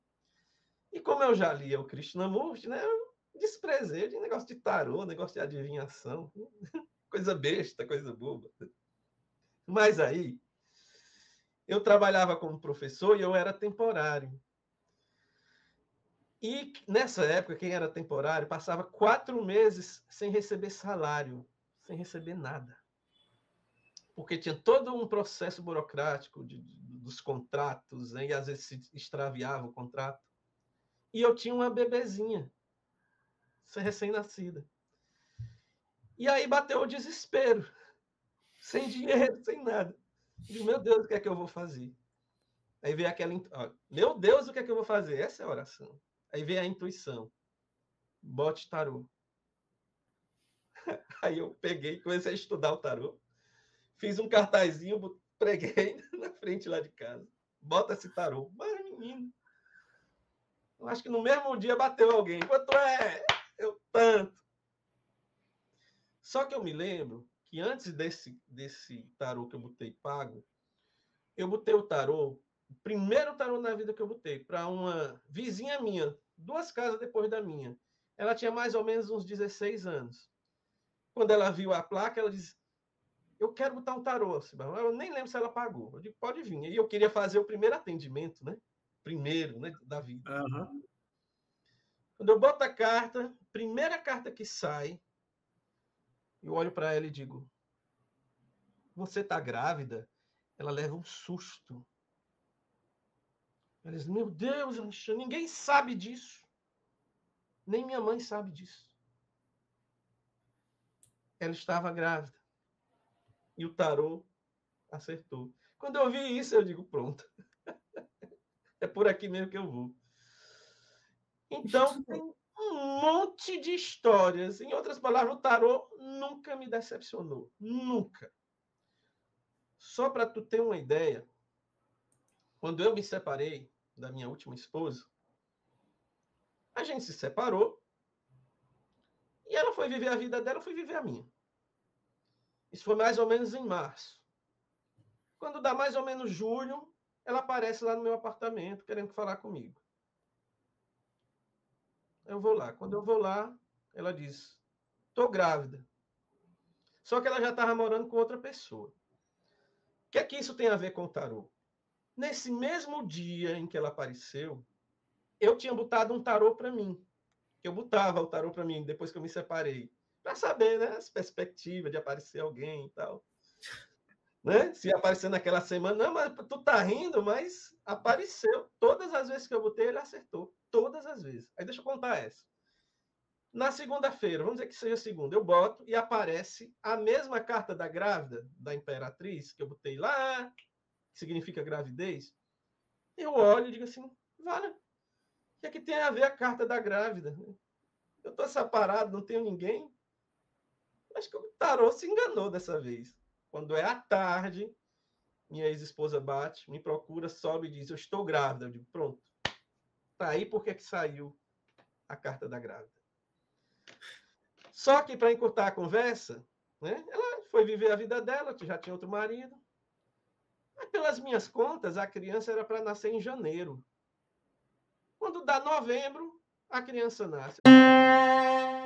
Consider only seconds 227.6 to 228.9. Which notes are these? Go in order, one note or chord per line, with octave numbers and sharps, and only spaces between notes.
C4